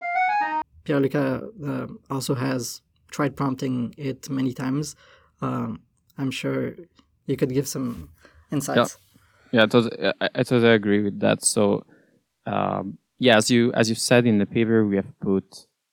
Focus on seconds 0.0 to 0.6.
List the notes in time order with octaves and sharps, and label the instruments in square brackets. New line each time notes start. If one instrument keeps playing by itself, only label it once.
[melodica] F5
F#5
G#5
D#4 A#5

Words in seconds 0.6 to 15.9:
Pierluca uh, also has tried prompting it many times. Um, I'm sure you could give some insights. Yeah, yeah I, totally, I, I totally agree with that. So, um, yeah, as you as you said in the paper, we have put